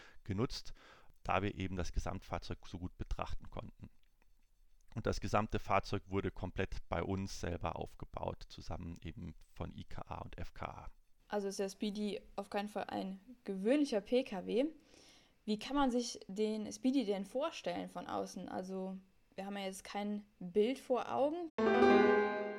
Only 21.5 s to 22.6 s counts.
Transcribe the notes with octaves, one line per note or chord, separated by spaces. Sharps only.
A3
G4
B3
G4
G#3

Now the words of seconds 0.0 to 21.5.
genutzt, da wir eben das Gesamtfahrzeug so gut betrachten konnten. Und das gesamte Fahrzeug wurde komplett bei uns selber aufgebaut, zusammen eben von IKA und FKA. Also ist der Speedy auf keinen Fall ein gewöhnlicher Pkw. Wie kann man sich den Speedy denn vorstellen von außen? Also wir haben ja jetzt kein Bild vor Augen.